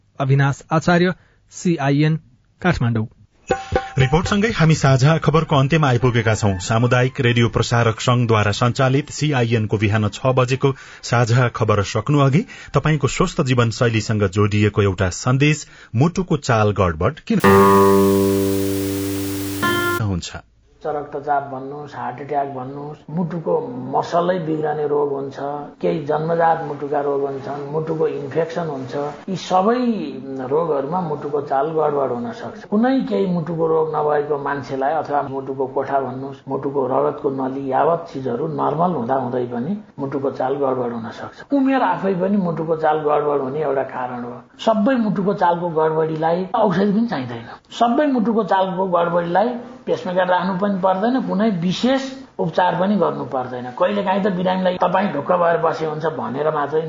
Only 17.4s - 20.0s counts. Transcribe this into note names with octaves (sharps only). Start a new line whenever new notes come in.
G2
F4